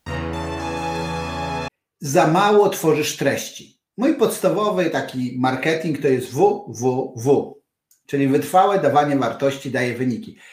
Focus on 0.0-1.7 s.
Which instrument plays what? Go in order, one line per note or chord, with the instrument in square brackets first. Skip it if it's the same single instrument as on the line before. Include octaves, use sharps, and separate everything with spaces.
[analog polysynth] E2 C#3 E3 A#5
A5
G#5
G#5
A5